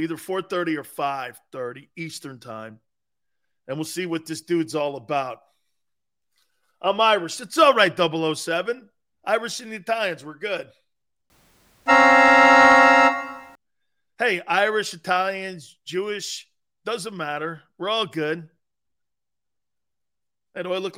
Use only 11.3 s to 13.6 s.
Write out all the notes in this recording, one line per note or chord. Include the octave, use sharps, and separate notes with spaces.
C4 C#4 F5 A#5 E6